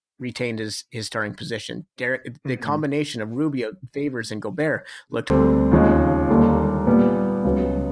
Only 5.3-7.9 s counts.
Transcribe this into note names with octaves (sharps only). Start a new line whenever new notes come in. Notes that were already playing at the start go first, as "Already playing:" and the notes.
Already playing: D2 D3 G3 C4
D#2 C#3 F3 G#3
D#2 D3 G3 A#3
A#2 G3 B3
C#2 C#3 F#3 B3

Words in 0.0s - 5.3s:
retained his his starting position. Derek, the Mhm. combination of Rubio, Favors, and Gobert looked